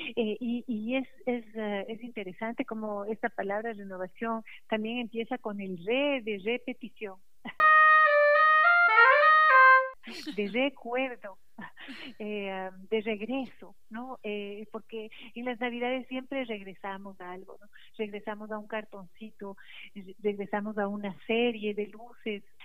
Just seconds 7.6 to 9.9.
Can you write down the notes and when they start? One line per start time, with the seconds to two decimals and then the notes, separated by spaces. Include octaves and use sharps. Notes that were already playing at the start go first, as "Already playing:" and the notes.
Already playing: D#5
8.06 D5
8.35 D#5
8.64 F5
8.88 A4
8.96 A#4
9.05 C5
9.13 D5
9.22 D#5
9.50 C5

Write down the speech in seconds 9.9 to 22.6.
de recuerdo, eh, de regreso, ¿no? Eh, porque en las Navidades siempre regresamos a algo, ¿no? Regresamos a un cartoncito, regresamos a una serie de luces